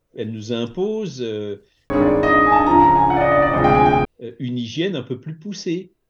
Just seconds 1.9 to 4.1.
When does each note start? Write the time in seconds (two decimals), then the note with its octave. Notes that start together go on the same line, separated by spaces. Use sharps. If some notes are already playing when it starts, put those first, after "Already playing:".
Already playing: G2 D#3 G#3 C4 C#5
2.02 D5
2.23 D#5
2.46 G#5
2.52 A5
2.66 C#2 C#3 F3 A#5
2.81 A#5
2.96 G#5
3.10 F#5
3.16 D5
3.21 D#5
3.31 D5
3.42 D5
3.53 D2 C3 F3 G#3 D#5
3.64 G5
3.75 G#5
3.86 G5